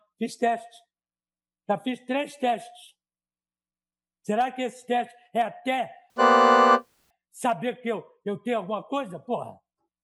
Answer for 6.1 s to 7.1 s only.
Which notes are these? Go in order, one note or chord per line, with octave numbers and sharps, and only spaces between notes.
A#3 B3 G4 C5 D5 F#6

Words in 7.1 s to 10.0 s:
saber que eu, eu tenho alguma coisa? Porra.